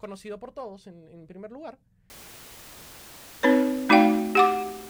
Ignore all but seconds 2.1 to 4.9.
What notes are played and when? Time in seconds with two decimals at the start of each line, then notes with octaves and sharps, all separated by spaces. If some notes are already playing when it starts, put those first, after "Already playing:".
3.43 C4 D#4 B4 C#5
3.89 A3 D#4 F#4 D5 F5 G5
4.35 G4 F#5 D6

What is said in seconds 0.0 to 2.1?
conocido por todos en, en primer lugar.